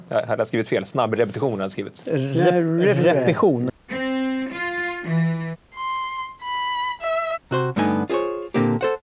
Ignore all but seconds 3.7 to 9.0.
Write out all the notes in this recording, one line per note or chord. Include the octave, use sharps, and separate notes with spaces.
C4
F4
E3
C6
B5
E5
C3 F#4 C5
G2 D3 A3 B3 D#4 G#5
F4 G#4 A4 C5 C#5
A#2 D3 A#3 C4 D4 G4
A4 C5 F#5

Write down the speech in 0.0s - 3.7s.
Jag hade skrivit fel. Snabb repetition hade jag skrivit. Rep- repetition.